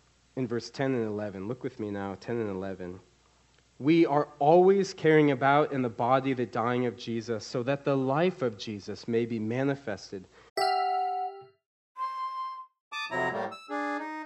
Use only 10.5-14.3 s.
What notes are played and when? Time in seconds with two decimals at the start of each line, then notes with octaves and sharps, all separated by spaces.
10.57 G4 E5 F#5 F6
11.97 C6
12.92 A5 D6 D#6
13.11 F2 C3 F#3 E4 A#5
13.33 A2 G3 A3 A#3
13.51 E6
13.70 D4 G#4
13.99 D#4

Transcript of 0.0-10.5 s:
in verse 10 and 11. Look with me now, 10 and 11. We are always carrying about in the body the dying of Jesus, so that the life of Jesus may be manifested